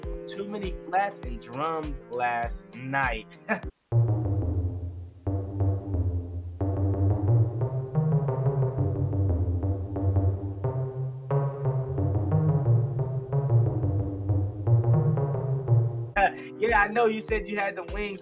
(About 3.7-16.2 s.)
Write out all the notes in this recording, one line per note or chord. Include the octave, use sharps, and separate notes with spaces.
A#2
G#2
G2
F2
G2
G2
F2
G2
G2
G2
G#2
A#2
C3
D#3
C#3
C3
C#3
C3
G2
G2
G2
F2
G2
G2
F2
G2
C3
C#3
C3
F2
G2
G#2
D#3
C#3
A#2
C3
C#3
A#2
G#2
G2
G2
G#2
G2
A#2
A#2
D#3
C#3
C#3
C3
A#2